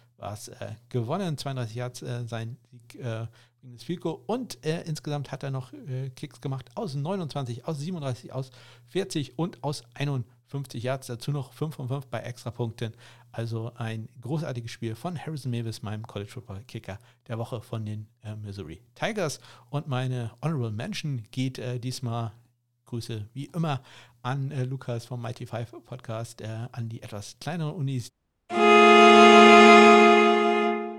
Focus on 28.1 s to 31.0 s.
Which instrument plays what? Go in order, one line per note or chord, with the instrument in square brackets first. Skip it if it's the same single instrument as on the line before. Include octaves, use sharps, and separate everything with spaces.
[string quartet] A3 F4 G#4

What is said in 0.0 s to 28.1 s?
war es äh, gewonnen. 32 Yards äh, sein Sieg äh, gegen das Fico. Und äh, insgesamt hat er noch äh, Kicks gemacht aus 29, aus 37, aus 40 und aus 51 Yards. Dazu noch 5 von 5 bei Extrapunkten. Also ein großartiges Spiel von Harrison Mavis, meinem College Football Kicker der Woche von den äh, Missouri Tigers. Und meine Honorable Mention geht diesmal Grüße wie immer an äh, Lukas vom Mighty Five Podcast, äh, an die etwas kleineren Unis.